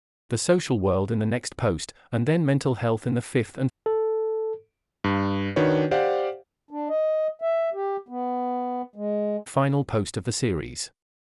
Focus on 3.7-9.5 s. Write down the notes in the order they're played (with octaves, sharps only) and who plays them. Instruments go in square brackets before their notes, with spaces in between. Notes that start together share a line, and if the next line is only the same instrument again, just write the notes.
[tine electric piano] A4
[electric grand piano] G2
D#3 D4 F#4 B4 C#5
G4 C5 D5 F5 F#5
[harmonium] D4
D#5
E5
G4
B3
G#3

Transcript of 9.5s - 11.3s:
final post of the series.